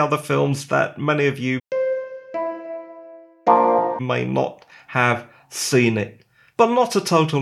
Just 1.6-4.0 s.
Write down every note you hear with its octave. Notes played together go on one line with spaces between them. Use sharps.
C5
E4
F3 A#3 D4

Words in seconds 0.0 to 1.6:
other films that many of you